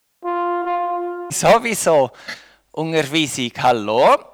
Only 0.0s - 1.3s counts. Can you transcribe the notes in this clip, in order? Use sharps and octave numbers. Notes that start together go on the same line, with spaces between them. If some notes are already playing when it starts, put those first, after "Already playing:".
F4
F4